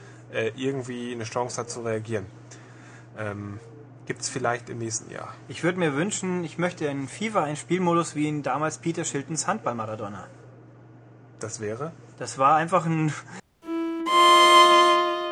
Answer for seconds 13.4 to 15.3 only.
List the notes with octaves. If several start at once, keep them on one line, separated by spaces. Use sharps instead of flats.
E4
F4 D#5 C6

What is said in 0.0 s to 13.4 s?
äh, irgendwie eine Chance hat zu reagieren. Ähm, Gibt es vielleicht im nächsten Jahr. Ich würde mir wünschen, ich möchte in FIFA einen Spielmodus wie in damals Peter Shiltons Handball-Maradona. Das wäre? Das war einfach ein